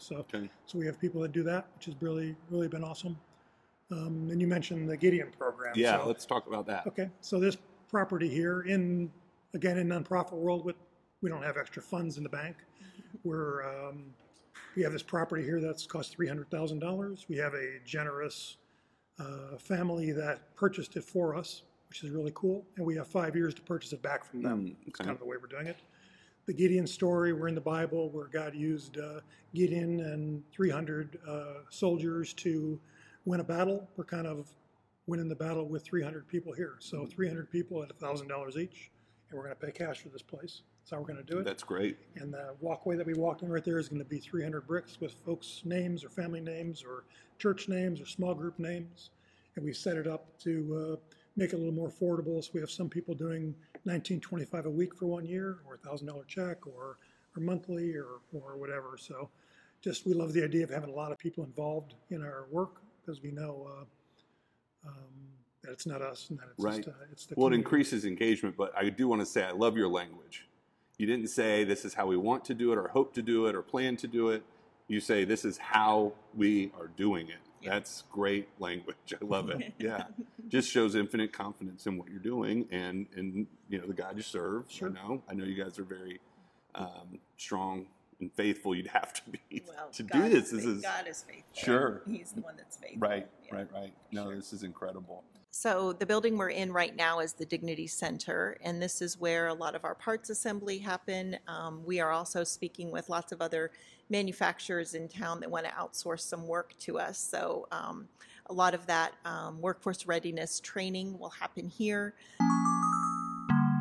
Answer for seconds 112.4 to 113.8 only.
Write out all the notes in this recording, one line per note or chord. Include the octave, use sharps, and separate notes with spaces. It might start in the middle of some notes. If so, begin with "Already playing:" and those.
Already playing: F3 A#3 C#4 G#5
C#6
D6
D#6
E6
D#6
D3 G3 A#3